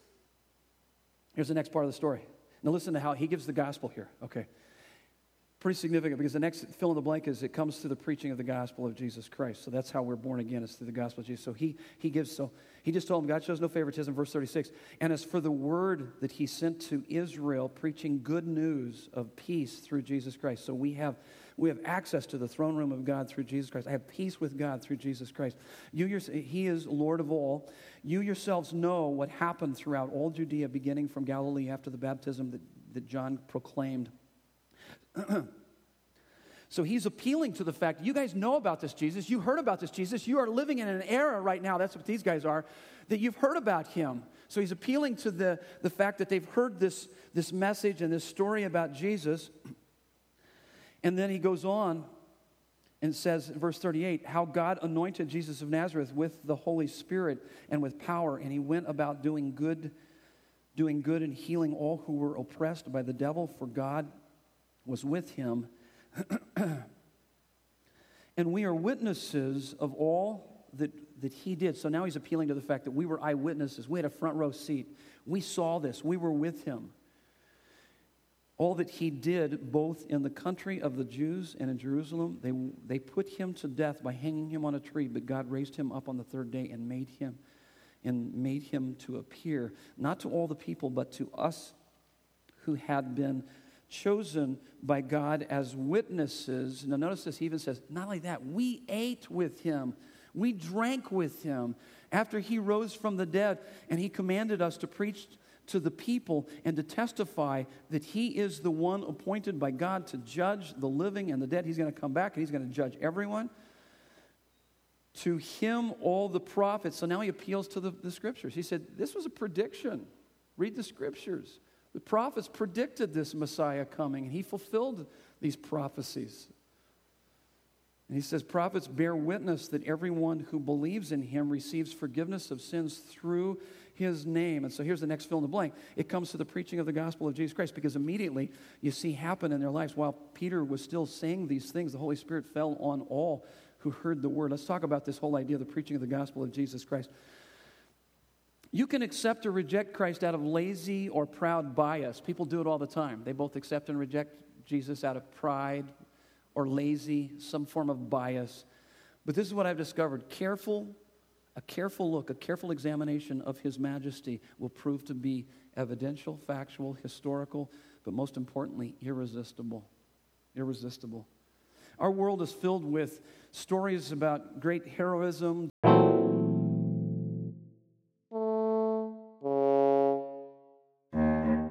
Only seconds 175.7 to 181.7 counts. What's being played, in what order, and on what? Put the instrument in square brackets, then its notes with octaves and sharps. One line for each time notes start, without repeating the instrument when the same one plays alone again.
[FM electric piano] A#2 E3 F#3 A3 C4
[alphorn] A3
C#3
[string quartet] D#2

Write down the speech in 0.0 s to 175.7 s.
Here's the next part of the story. Now, listen to how he gives the gospel here. Okay pretty significant because the next fill in the blank is it comes through the preaching of the gospel of Jesus Christ. So that's how we're born again, is through the gospel of Jesus. So he, he gives, so he just told him, God shows no favoritism, verse 36. And as for the word that he sent to Israel, preaching good news of peace through Jesus Christ. So we have, we have access to the throne room of God through Jesus Christ. I have peace with God through Jesus Christ. You, he is Lord of all. You yourselves know what happened throughout all Judea, beginning from Galilee after the baptism that, that John proclaimed so he's appealing to the fact you guys know about this Jesus. You heard about this Jesus. You are living in an era right now, that's what these guys are, that you've heard about him. So he's appealing to the, the fact that they've heard this, this message and this story about Jesus. And then he goes on and says in verse 38 how God anointed Jesus of Nazareth with the Holy Spirit and with power, and he went about doing good, doing good and healing all who were oppressed by the devil, for God was with him. and we are witnesses of all that, that he did. So now he's appealing to the fact that we were eyewitnesses. We had a front row seat. We saw this. We were with him. All that he did, both in the country of the Jews and in Jerusalem, they, they put him to death by hanging him on a tree, but God raised him up on the third day and made him and made him to appear, not to all the people, but to us who had been chosen by God as witnesses. Now, notice this, he even says, not only that, we ate with him, we drank with him after he rose from the dead, and he commanded us to preach to the people and to testify that he is the one appointed by God to judge the living and the dead. He's going to come back and he's going to judge everyone. To him, all the prophets. So now he appeals to the, the scriptures. He said, This was a prediction. Read the scriptures. The prophets predicted this Messiah coming, and he fulfilled these prophecies. And he says, Prophets bear witness that everyone who believes in him receives forgiveness of sins through his name. And so here's the next fill in the blank. It comes to the preaching of the gospel of Jesus Christ because immediately you see happen in their lives while Peter was still saying these things, the Holy Spirit fell on all who heard the word. Let's talk about this whole idea of the preaching of the gospel of Jesus Christ. You can accept or reject Christ out of lazy or proud bias. People do it all the time. They both accept and reject Jesus out of pride or lazy, some form of bias. But this is what I've discovered. Careful, a careful look, a careful examination of His majesty will prove to be evidential, factual, historical, but most importantly, irresistible. Irresistible. Our world is filled with stories about great heroism.